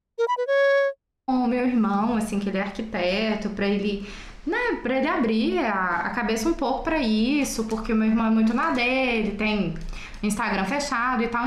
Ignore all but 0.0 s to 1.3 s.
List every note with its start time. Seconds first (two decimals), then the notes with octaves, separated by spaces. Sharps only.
0.18 A#4
0.28 B5
0.38 B4
0.47 C#5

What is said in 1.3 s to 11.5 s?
o meu irmão, assim, que ele é arquiteto, para ele né, para ele abrir a, a cabeça um pouco para isso, porque o meu irmão é muito na dele, tem Instagram fechado e tal.